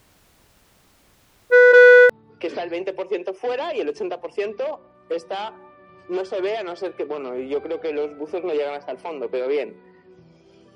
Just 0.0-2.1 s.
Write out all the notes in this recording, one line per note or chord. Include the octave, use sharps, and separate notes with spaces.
B4
B4